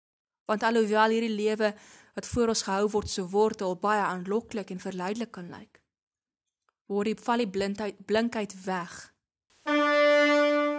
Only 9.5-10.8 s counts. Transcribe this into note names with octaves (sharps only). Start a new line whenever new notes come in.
D4